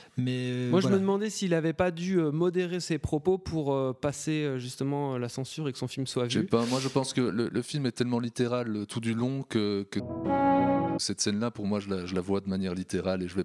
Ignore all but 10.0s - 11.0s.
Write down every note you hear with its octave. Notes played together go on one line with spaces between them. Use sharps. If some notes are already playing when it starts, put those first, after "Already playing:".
Already playing: F#1 B2 B3
E4
F#3 C#4
B3
B2
E3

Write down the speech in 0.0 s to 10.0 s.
mais moi je me demandais s'il n'avait pas dû euh, modérer ses propos pour euh, passer justement la censure et que son film soit vu. Pas, moi je pense que le, film est tellement littéral tout du long que, que